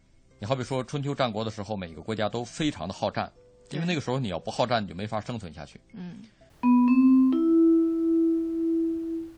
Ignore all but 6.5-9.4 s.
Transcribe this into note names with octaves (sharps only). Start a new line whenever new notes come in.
B3
C4
E4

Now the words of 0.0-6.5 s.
你好比说春秋战国的时候，每个国家都非常的好战，因为那个时候你要不好战，你就没法生存下去。嗯